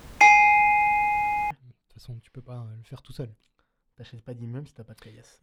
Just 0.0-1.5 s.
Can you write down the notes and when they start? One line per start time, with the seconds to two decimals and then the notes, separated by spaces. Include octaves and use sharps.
0.21 G#5 C7 D#7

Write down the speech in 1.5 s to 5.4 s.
De toute façon, tu peux pas le faire tout seul. T'achètes pas d'immeuble si t'as pas de caillasse.